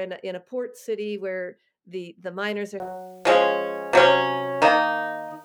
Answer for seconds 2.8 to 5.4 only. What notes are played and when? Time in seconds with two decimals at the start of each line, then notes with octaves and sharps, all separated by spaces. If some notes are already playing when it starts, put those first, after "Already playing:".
Already playing: F#3 F#4
3.25 F3 G#3 C#4
3.93 C3 F#3 C#4
4.62 D#3 A#3 D#4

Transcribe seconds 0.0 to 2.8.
in a, in a port city where the the miners are